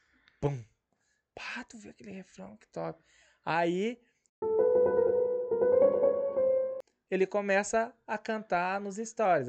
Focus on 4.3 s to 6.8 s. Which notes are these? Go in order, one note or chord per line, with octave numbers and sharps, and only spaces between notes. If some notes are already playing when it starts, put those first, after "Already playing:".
A4
B4
B4
B4
A#4
B4
A#4
B4
C5
C#5
B4
C#5
C5